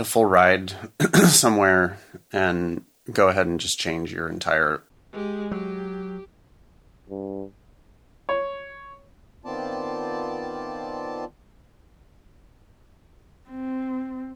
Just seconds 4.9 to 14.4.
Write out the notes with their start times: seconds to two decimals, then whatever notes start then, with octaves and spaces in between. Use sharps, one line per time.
5.12 G#3 G4
5.51 F#3 G4
7.10 G2
8.29 C#5
9.45 D#3 B3 C4 F4 D5 A5
13.50 C4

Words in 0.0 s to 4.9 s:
a full ride somewhere and go ahead and just change your entire